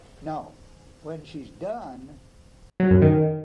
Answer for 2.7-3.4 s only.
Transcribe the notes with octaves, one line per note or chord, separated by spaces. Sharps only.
F#3
F#2
D#3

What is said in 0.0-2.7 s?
no, when she's done,